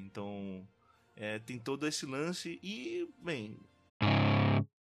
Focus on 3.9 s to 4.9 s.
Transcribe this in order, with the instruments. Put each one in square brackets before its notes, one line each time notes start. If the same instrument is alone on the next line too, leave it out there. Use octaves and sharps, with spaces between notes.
[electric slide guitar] G#2 C#3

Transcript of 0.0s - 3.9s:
Então, é, tem todo esse lance e, bem,